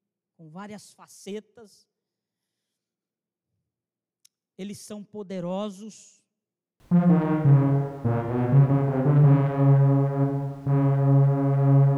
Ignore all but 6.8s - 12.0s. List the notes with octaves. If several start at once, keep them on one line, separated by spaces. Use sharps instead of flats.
F3
D#3
C#3
A#2
B2
C#3
C#3
C3
D3
C#3
C#3